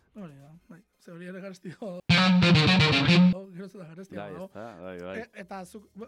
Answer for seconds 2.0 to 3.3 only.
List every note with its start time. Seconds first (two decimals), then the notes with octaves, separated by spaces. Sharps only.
2.10 F3
2.18 F#3
2.43 F3
2.55 D#3
2.67 F#3
2.80 D#3
2.92 C#3
3.09 F3